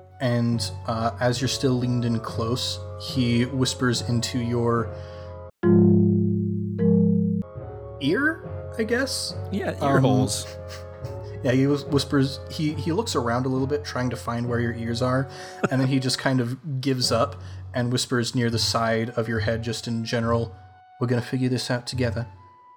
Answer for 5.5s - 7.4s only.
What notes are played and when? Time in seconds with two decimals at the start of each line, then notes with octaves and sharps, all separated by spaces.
5.63 G#2 F3 G#3 F4
6.79 G#2 F3 G#3 A#4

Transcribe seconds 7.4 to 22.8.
ear, I guess? Yeah, ear holes. Yeah, he whispers. He he looks around a little bit, trying to find where your ears are, and then he just kind of gives up and whispers near the side of your head, just in general. We're gonna figure this out together.